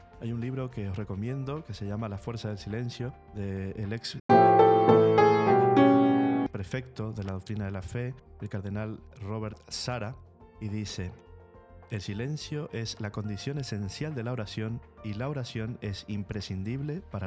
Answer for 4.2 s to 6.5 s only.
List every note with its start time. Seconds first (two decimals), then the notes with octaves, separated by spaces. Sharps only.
4.29 A2 F3 A3 G4
4.59 A4
4.88 A2 E3 A3 A4
5.18 G#4
5.46 B2 G3 G4
5.77 C#4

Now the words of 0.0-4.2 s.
Hay un libro que os recomiendo que se llama La Fuerza del Silencio, del ex